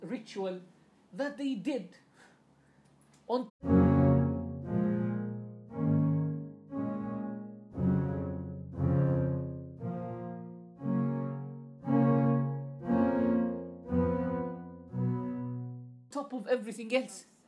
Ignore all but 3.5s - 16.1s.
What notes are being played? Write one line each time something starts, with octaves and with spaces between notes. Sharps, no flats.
F2 C#3 F#3 A#3 C#4
A#2 F3 G#3
G#2 D#3 A#3 C#4
A#2 G#3 C#4
F2 C#3 F#3
F2 C#3 F3
A#2 F3 A#3
C#3 F#3 A#3 C#4
C#3 F3 A#3 C#4
F2 F3 A#3 C#4
F2 F3 B3
B2 F#3 B3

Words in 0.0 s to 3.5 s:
ritual that they did on